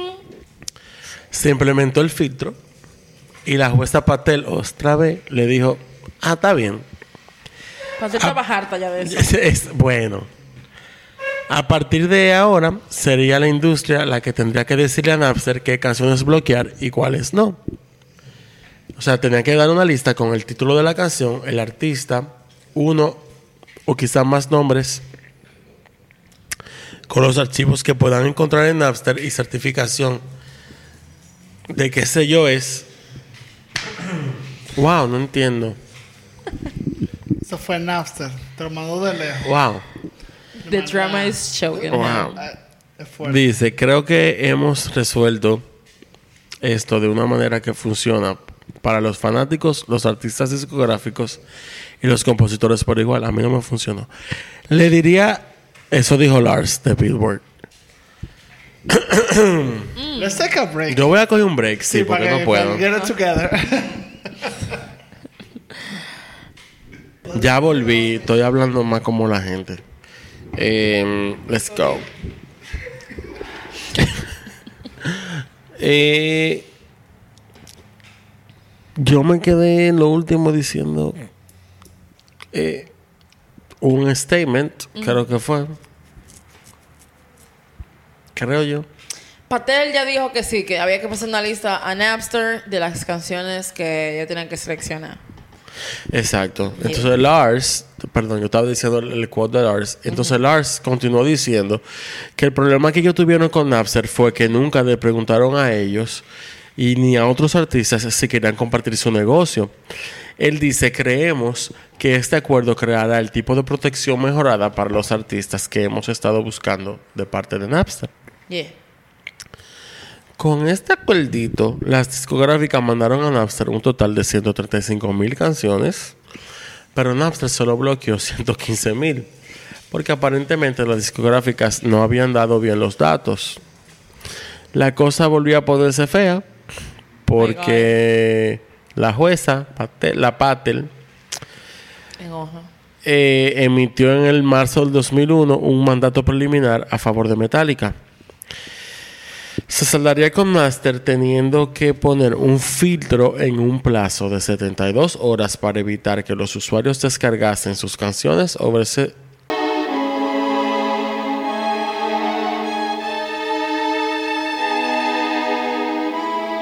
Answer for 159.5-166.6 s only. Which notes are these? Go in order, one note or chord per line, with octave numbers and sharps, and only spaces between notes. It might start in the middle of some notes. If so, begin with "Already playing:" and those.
Already playing: D#4 F#4 A4
A3 C#4 G#4 B5
A3 D#4 G#4 G#5
F#5
G#5
D#4 A4 A5
B3 D#4 G#4
A3 E4 G#4 B5